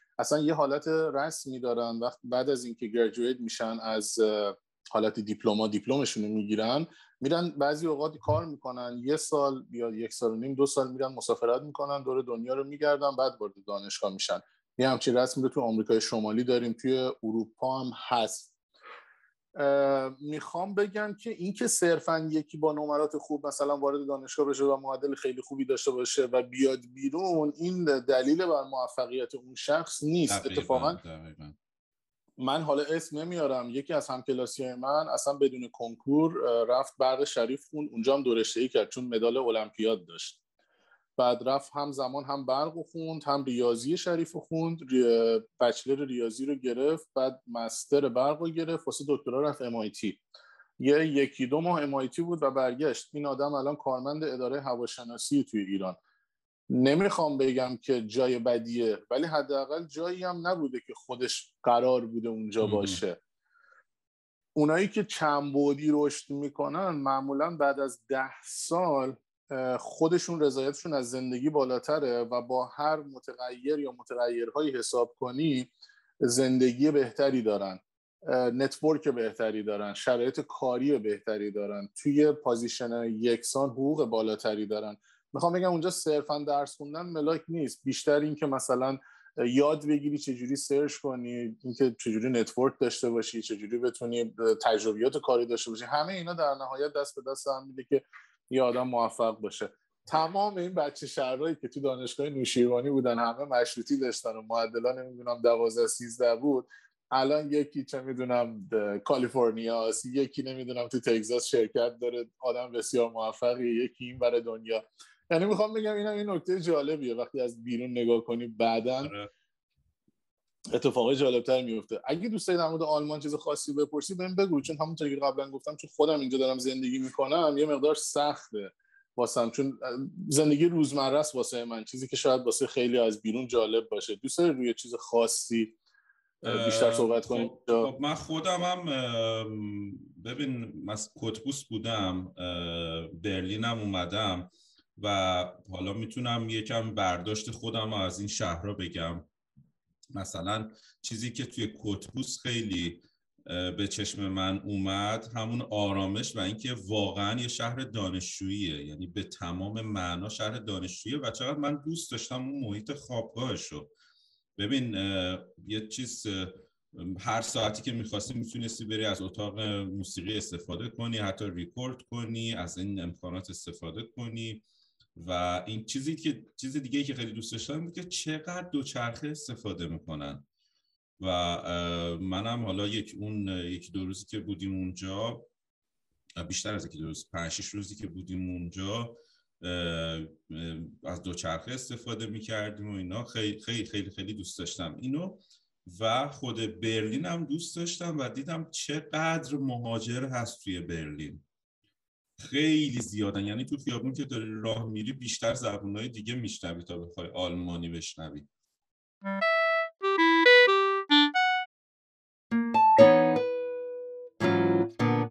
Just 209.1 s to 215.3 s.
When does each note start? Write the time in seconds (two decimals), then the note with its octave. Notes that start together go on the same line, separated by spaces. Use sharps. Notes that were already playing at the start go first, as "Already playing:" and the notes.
209.24 G3
209.41 E5
210.03 G4
210.18 E4
210.45 B4
210.67 G4
211.11 D4
211.35 F#5
212.51 A#3
212.74 A5
212.98 E3 B3 D#4 C#5
213.36 B4
214.40 G#2 E3 F#3 C#4 F4
214.99 A#2 D3 B3 D4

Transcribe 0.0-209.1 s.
اصلا یه حالت رسمی دارن. وقت بعد از اینکه گریجویت میشن از حالت دیپلما دیپلمشون رو می‌گیرن میرن بعضی اوقات کار می‌کنن. یه سال یا یک سال و نیم دو سال میرن مسافرت می‌کنن دور دنیا رو میگردن بعد وارد دانشگاه میشن. یه همچین رسمی رو تو آمریکای شمالی داریم توی اروپا هم هست. می‌خوام بگم که اینکه صرفا یکی با نمرات خوب مثلا وارد دانشگاه بشه و معدل خیلی خوبی داشته باشه و بیاد بیرون این دلیل بر موفقیت اون شخص نیست. اتفاقا من حالا اسم نمیارم. یکی از همکلاسی های من اصلا بدون کنکور رفت برق شریف خون اونجا هم دورشته ای کرد چون مدال المپیاد داشت. بعد رفت هم زمان هم برق خوند هم ریاضی شریف خوند بچلر ریاضی رو گرفت بعد مستر برق رو گرفت واسه دکترا رفت MIT یه یکی دو ماه MIT بود و برگشت. این آدم الان کارمند اداره هواشناسی توی ایران. نمی‌خوام بگم که جای بدیه ولی حداقل جایی هم نبوده که خودش قرار بوده اونجا باشه. اونایی که بودی رشد می‌کنن معمولا بعد از ده سال خودشون رضایتشون از زندگی بالاتره و با هر متغیر یا متغیرهایی حساب کنی زندگی بهتری دارن network بهتری دارن شرایط کاری بهتری دارن توی position یکسان حقوق بالاتری دارن. می‌خوام بگم اونجا صرفا درس خوندن ملاک نیست. بیشتر این که مثلا یاد بگیری چجوری search کنی اینکه چجوری network داشته باشی چجوری بتونی تجربیات کاری داشته باشی همه اینا در نهایت دست به دست هم میده که یه آدم موفق باشه. تمام این بچه شهرهایی که تو دانشگاه نوشیروانی بودن همه مشروطی داشتن و معدلا نمی‌دونم 12 13 بود الان یکی چه می‌دونم کالیفرنیا یکی نمی‌دونم تو تگزاس شرکت داره آدم بسیار موفقی یکی این برای دنیا. یعنی می‌خوام بگم اینم این نکته جالبیه وقتی از بیرون نگاه کنی بعدا آره. اتفاق جالبتر میفته اگه دوست دارید در مورد آلمان چیز خاصی بپرسی بهم بگو. چون همونطور که قبلا گفتم چون خودم اینجا دارم زندگی می‌کنم یه مقدار سخته واسم. چون زندگی روزمره است واسه من. چیزی که شاید واسه خیلی از بیرون جالب باشه. دوست داری روی چیز خاصی بیشتر صحبت کنیم خب, خب من خودم هم ببین من کتبوس بودم برلینم اومدم و حالا می‌تونم یکم برداشت خودم از این شهرها بگم. مثلا چیزی که توی کتبوس خیلی به چشم من اومد همون آرامش و اینکه واقعا یه شهر دانشجوییه. یعنی به تمام معنا شهر دانشجوییه و چقدر من دوست داشتم اون محیط خوابگاهشو. ببین یه چیز هر ساعتی که می‌خواستی می‌تونستی بری از اتاق موسیقی استفاده کنی حتی ریکورد کنی از این امکانات استفاده کنی. و این چیزی که چیز دیگه که خیلی دوست داشتم که چقدر دوچرخه استفاده می‌کنن. و منم حالا یک اون یک دو روزی که بودیم اونجا بیشتر از یک دو روز پنج روزی که بودیم اونجا از دوچرخه استفاده می‌کردیم و اینا. خیلی خیلی خیلی خیلی دوست داشتم اینو. و خود برلین هم دوست داشتم و دیدم چقدر مهاجر هست توی برلین. خیلی زیادن. یعنی تو خیابون که داری راه میری بیشتر زبونهای دیگه میشنوی تا بخوای آلمانی بشنوی.